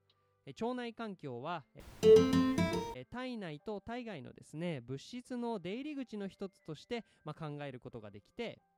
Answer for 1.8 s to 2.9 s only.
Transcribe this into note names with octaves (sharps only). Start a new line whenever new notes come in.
A3
C4
C4
E4
A#4